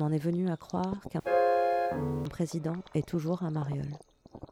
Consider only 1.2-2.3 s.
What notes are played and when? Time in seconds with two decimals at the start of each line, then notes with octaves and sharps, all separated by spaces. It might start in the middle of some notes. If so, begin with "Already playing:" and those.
1.26 F4 G#4 C5 C#5 G#5
1.91 E2 D3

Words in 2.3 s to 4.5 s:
président est toujours un mariole.